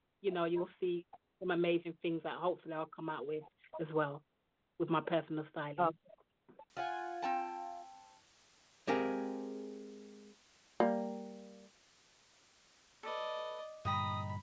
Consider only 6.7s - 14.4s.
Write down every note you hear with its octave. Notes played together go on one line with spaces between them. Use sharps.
F4 F#5 G#5
C4 G5 A5
G#3 C4 G4 G#4 A#4 F5
G3 A#3
A4 B4 D5 D#5
G2 A#2 D3 D#5 G5 A#5 B5 D#6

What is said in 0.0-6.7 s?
you know, you'll see some amazing things that hopefully I'll come out with as well with my personal styling.